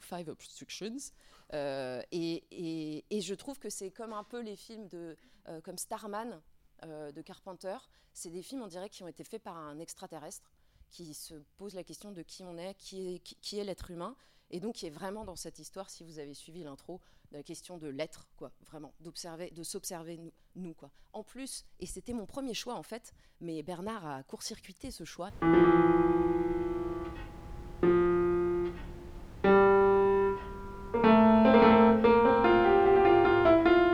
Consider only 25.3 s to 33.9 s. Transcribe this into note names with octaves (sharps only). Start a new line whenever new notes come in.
E3
F3
E3
F3
G3
A#3
A3
C4
A#3
A3
A#3
A#3
C4
F4
G4
G4
G4
F4
F4
E4
F4